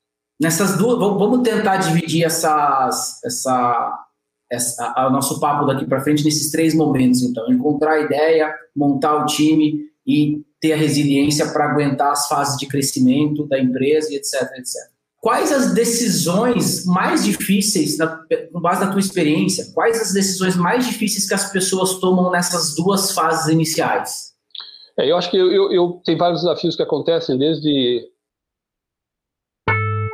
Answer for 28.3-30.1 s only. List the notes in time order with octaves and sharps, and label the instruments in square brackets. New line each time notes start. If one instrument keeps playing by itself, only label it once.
[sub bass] G#2 [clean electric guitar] A4